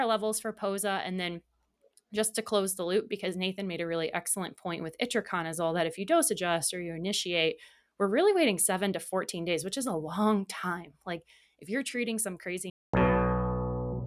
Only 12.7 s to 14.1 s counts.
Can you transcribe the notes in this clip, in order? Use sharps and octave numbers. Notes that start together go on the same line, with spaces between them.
B1 B2